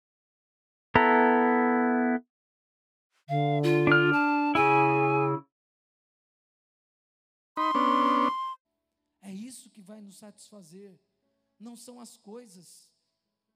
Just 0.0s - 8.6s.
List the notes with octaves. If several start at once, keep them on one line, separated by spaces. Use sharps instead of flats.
B3 E4 A4 A#5
D3 F5
F4
D4 F6
A5
C#3 E4 G#4 G#5
D#4 B5 C6
B3 C#4 D4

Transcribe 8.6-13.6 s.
É isso que vai nos satisfazer, não são as coisas.